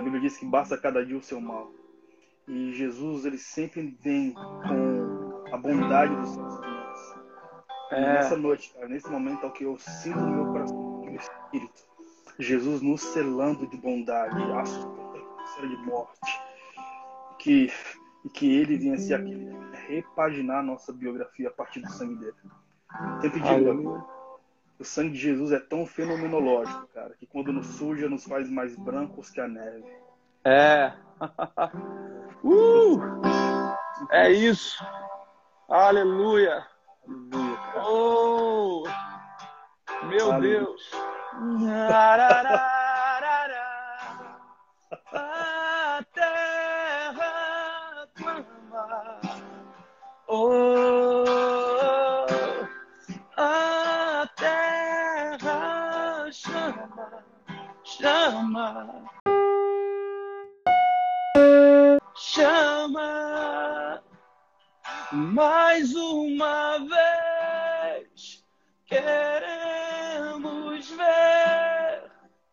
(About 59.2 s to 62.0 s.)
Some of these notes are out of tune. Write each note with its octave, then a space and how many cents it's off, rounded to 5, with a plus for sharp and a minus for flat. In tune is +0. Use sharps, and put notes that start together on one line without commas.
G4 +35
F#5 -35
C#4 +45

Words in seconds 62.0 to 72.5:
chama mais uma vez. Queremos ver